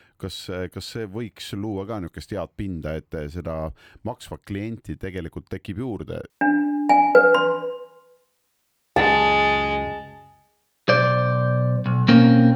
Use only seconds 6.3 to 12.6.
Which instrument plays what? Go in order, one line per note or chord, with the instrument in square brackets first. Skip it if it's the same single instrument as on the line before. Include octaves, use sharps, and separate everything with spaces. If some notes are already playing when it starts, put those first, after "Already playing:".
[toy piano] D4
G#5
B4
C6
[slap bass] C#2 F#2 [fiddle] G#3 [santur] A5
[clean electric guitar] B1 C5 D5
B1
B2 A#3 C4 C#4 A#4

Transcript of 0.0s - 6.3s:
kas, kas see võiks luua ka niisugust head pinda, et seda maksvat klienti tegelikult tekib juurde?